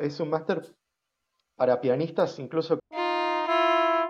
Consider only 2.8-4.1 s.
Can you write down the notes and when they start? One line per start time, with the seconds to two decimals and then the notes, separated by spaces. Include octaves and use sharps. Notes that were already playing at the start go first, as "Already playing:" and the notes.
2.93 D#4 F4
3.47 E4 F4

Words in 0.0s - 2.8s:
es un máster para pianistas incluso